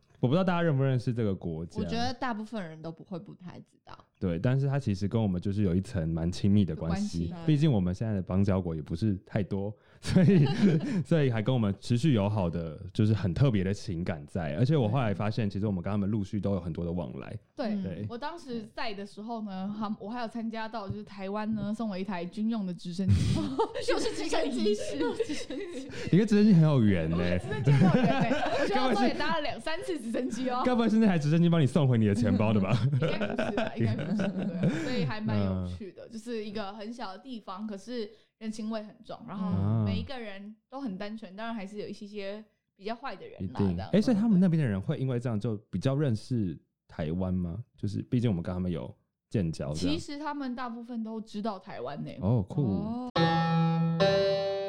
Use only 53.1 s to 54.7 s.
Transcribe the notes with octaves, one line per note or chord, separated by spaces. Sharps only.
E3
G3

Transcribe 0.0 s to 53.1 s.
我不知道大家认不认识这个国家，我觉得大部分人都不会不太知道。对，但是它其实跟我们就是有一层蛮亲密的有关系关系，毕竟我们现在的邦交国也不是太多，所以所以还跟我们持续友好的，就是很特别的情感在。而且我后来发现，其实我们跟他们陆续都有很多的往来，对，嗯对我当时在的时候呢，他我还有参加到，就是台湾呢送我一台军用的直升机，又是直升机师， 直升机，你跟直升机很有缘呢、直升机很有缘欸我去澳洲也搭了两三次直升机哦，该不会是那台直升机帮你送回你的钱包的吧？应该不是吧，应该不是，对，所以还蛮有趣的，就是一个很小的地方，可是人情味很重，然后嗯每一个人都很单纯，当然还是有一些些比较坏的人啦，一定这。样哎、所以他们那边的人会因为这样就比较认识台湾吗？就是毕竟我们跟他们有建交，其实他们大部分都知道台湾呢、哦酷，哦。